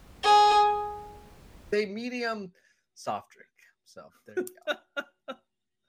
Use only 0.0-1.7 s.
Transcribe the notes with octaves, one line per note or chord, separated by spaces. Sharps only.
G#4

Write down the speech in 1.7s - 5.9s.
a medium soft drink. So there you go.